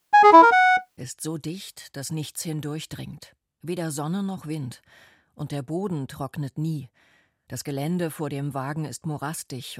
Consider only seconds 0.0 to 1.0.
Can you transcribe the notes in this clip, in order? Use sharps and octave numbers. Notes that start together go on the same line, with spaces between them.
G#5
G#4
E4
A#4
F#5